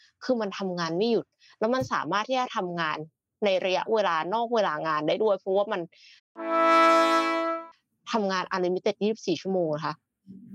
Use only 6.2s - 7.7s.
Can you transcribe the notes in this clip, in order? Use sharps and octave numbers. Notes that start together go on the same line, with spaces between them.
A3 C#4 E4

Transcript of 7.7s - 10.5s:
ทำงาน unlimited 24 ชั่วโมงนะคะ